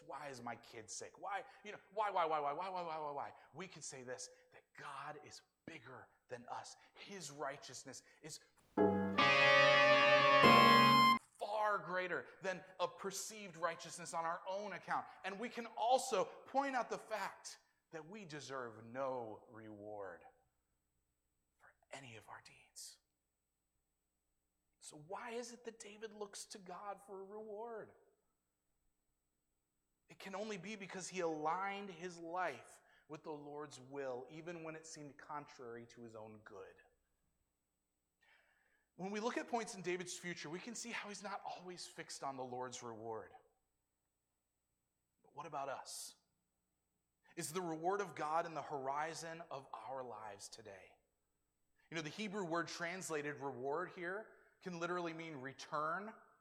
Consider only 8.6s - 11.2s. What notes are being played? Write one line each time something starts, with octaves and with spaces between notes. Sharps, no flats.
G2 G#4 E5
C#4 G#4 D5 D6
C#2 A#3 C6 E7